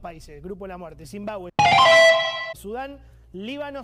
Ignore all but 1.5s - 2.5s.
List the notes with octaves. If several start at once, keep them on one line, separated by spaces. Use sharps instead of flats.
G#5
F5
G5
C6
E5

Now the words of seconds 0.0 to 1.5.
países, Grupo de la Muerte, Zimbabue,